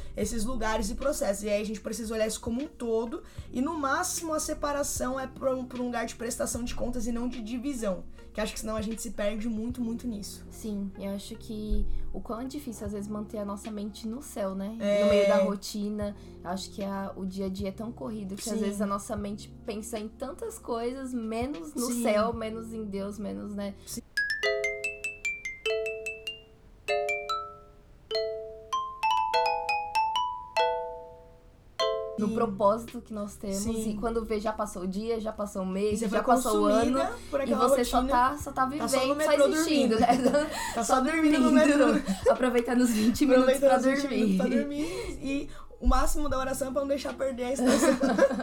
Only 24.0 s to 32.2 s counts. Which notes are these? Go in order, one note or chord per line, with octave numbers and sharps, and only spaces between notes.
G#6
A6
G#4 C5 E5 B6
C7
E7
E7
D7
C7
A4 E5 E7
E7
E7
F7
G#4 D5 F5 E7
D7
E6
A4 E5
C6
A5
B5
A5
B4 E5 A5
G#5
G#5
A5
B5
B4 E5 A5
A4 C5 E5 C6